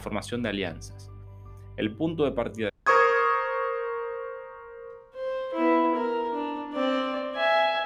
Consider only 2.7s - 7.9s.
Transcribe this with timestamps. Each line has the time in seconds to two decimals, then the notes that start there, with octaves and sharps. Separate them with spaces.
2.86 A#4 C5 C#6 D#6 G#6
5.14 C5
5.53 B3 E4
5.94 A#4
6.33 D4
6.73 C4 D5
7.35 E5 G#5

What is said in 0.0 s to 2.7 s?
formación de alianzas. El punto de partida